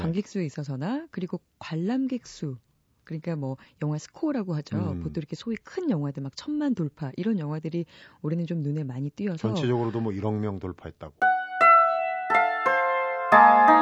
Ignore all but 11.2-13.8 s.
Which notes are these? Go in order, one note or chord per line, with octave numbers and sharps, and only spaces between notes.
F#5
E5
A4 F5
C5
G#3 A#3 G#4 A5
D#4